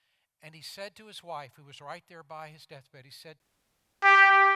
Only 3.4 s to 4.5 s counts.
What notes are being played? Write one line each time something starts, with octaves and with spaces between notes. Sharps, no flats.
G4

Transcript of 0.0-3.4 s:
and he said to his wife, who was right there by his deathbed, he said